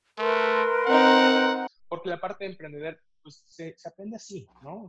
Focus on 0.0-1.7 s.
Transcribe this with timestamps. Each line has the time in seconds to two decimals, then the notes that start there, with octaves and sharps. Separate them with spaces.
0.19 A3 A#4 B4 C6
0.86 C4 D#4 F#5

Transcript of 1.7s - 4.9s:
porque la parte de emprender, pues se, se, aprende así, ¿no?